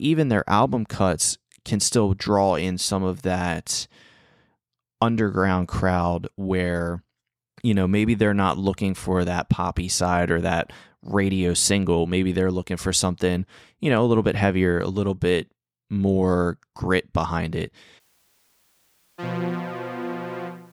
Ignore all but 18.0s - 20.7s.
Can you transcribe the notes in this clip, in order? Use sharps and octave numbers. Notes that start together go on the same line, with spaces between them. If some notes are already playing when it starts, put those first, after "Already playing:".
B2 F3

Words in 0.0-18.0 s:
even their album cuts can still draw in some of that underground crowd where you know, maybe they're not looking for that poppy side or that radio single. Maybe they're looking for something, you know, a little bit heavier, a little bit more grit behind it.